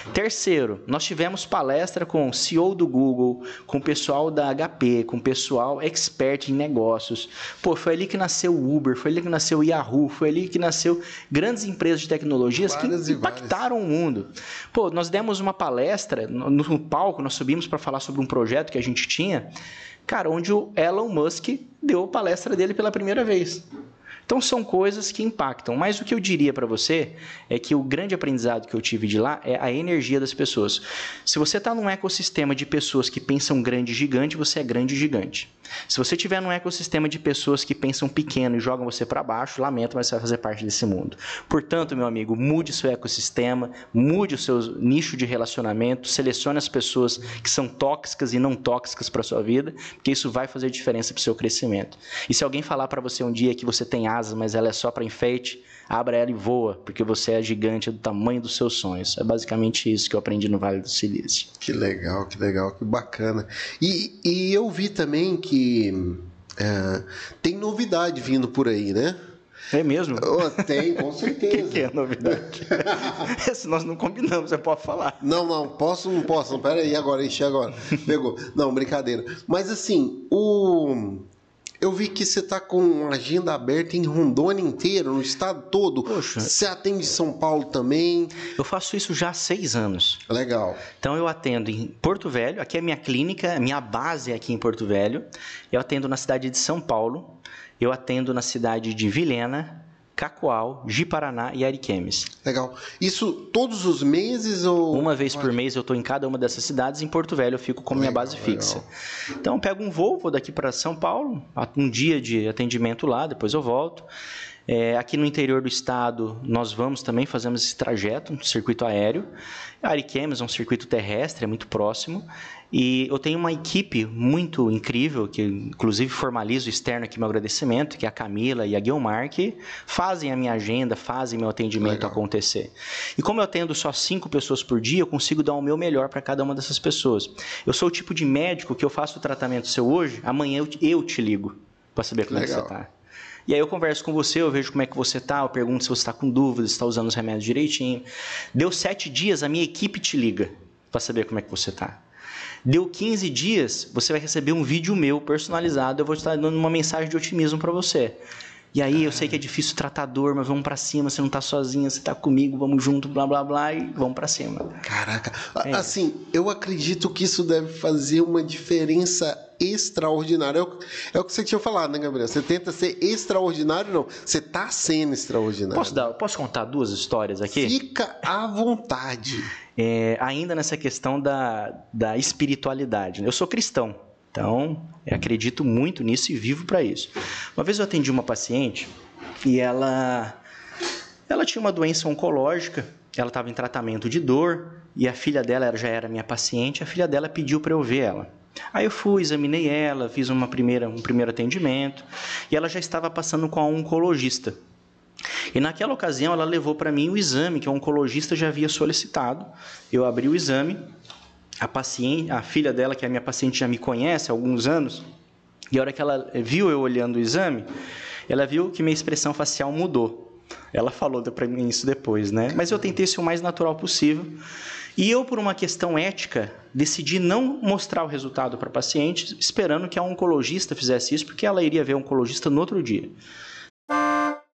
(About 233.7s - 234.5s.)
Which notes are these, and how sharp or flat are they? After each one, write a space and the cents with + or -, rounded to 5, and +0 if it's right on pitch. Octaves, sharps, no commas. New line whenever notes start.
D4 +15 C5 +0 F5 +10